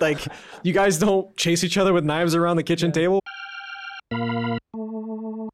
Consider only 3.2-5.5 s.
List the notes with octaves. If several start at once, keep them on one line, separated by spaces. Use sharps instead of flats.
G5 F6
A#2 A#3 F5 B5
A3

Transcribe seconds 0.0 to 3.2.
Like you guys don't chase each other with knives around the kitchen table.